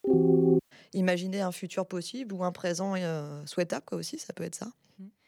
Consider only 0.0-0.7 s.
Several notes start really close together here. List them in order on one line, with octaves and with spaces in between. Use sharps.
G4 C4 F#4 E3